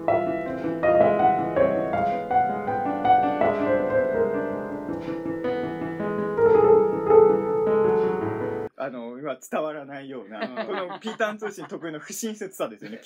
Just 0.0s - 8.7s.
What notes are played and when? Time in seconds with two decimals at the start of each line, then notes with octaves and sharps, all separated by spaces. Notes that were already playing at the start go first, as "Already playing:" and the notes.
Already playing: E3 G#3
0.08 F4 E5
0.26 E3
0.46 C4
0.64 E3
0.83 F4 D#5
0.95 D#5
1.01 G#3 E5
1.19 E3 F#5
1.38 E3
1.56 C4 C#5
1.75 E3
1.93 G#3 F5
2.12 B3
2.30 B3 F#5
2.49 G#3
2.67 B3 G5
2.85 D4
3.04 B3 F#5
3.23 D4
3.41 G#3 E5
3.60 D4
3.66 C5
3.79 B3
3.90 C5
3.97 B3
4.14 G#3 A#4
4.34 D4
4.52 G#3
4.70 D4
4.88 E3
5.07 E3
5.25 E3
5.44 B3
5.63 E3
5.81 E3
6.00 G#3
6.18 G#3
6.37 G#3 A#4
6.46 A4
6.55 E3 G#4
6.64 A4
6.74 E3
6.92 E3
7.06 G#4
7.10 B3 A4
7.29 E3
7.48 E3
7.67 G#3
7.84 F#3
8.03 F#3
8.21 A2
8.41 B3